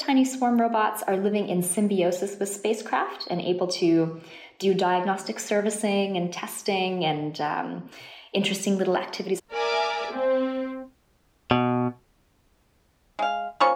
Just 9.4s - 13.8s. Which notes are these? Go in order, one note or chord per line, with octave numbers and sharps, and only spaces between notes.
A#4 D5 E5 G#5 D6
C4
B2
G#3 F5
F3 A#3 C#4 C#6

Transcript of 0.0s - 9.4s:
tiny swarm robots are living in symbiosis with spacecraft and able to do diagnostic servicing and testing and um, interesting little activities